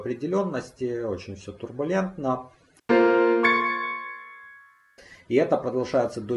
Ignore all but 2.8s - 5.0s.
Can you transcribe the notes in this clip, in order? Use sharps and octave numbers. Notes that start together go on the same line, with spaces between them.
A#3 F4 C5
C6 C#6 G#6 A6 C#7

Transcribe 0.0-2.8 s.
определенности, очень все турбулентно.